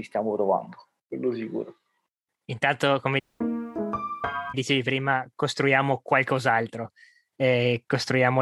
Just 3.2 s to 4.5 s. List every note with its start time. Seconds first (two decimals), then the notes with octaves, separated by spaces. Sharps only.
3.40 A#3 D#4
3.76 G#3 E4
3.93 D6
4.24 F5 B5 C#6 D#6 G6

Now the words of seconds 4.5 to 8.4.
dicevi prima, costruiamo qualcos'altro, eh, costruiamo